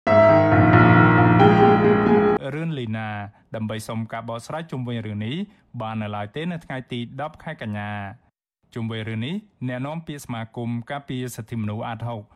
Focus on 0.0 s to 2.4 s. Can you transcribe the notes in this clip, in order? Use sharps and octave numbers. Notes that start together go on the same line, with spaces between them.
G#2 E5
D#3
A#1
A#1
D#3
A#1
G#3 G5
G#3
G#3
G#3 G#5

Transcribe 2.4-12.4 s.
រឿនលីណាដើម្បីសុំការបកស្រាយជុំវិញរឿងនេះ បាននៅឡើយទេនៅថ្ងៃទី10ខែកញ្ញា ជុំវិញរឿងនេះអ្នកនាំពាក្យសមាគមការពារសិទ្ធិមនុស្សអាត់ហុក